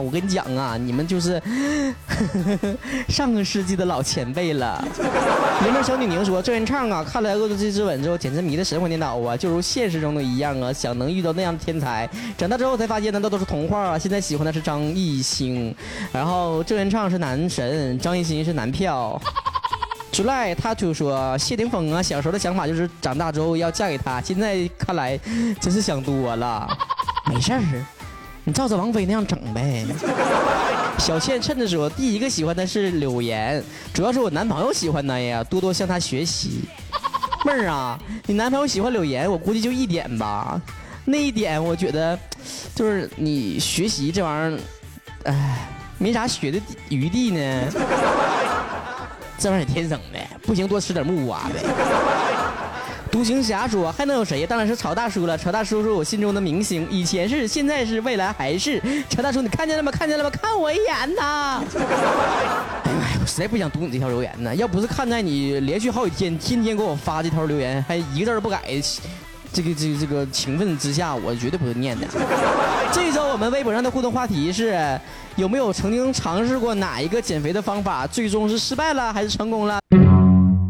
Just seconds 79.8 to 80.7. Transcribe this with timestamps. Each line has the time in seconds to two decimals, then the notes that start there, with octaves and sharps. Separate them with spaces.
79.92 F#3
79.97 C#3
80.02 F#2